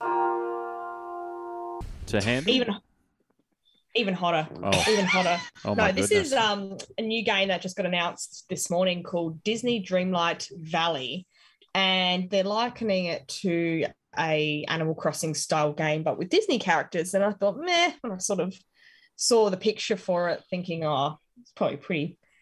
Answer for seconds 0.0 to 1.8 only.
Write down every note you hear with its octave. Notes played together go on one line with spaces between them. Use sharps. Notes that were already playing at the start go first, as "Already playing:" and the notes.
A#3 F4 G4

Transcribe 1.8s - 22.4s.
to handle? Even even hotter. Oh. Even hotter. oh my no, this goodness. is um a new game that just got announced this morning called Disney Dreamlight Valley, and they're likening it to a Animal Crossing style game, but with Disney characters. And I thought, meh, when I sort of saw the picture for it, thinking, oh, it's probably pretty,